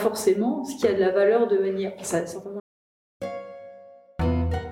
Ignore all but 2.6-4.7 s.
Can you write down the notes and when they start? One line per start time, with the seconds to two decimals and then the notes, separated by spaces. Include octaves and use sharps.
3.22 C#5 F5
4.19 E2 C3 B3 F4
4.51 A#4 F#5